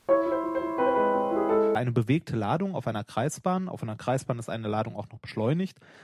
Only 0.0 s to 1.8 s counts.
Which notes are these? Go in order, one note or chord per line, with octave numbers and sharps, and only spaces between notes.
E4 C#5
E4
C5
E4
C5
E4
C4 B4
C5
G#3 B4
C4
E4
G#4
G#3 A4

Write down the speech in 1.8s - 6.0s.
eine bewegte Ladung auf einer Kreisbahn, auf einer Kreisbahn ist eine Ladung auch noch beschleunigt,